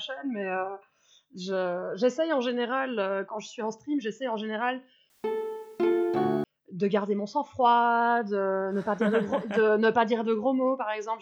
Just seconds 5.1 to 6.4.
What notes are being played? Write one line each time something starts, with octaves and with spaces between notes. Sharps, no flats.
A4
F4 A4
D2 F#4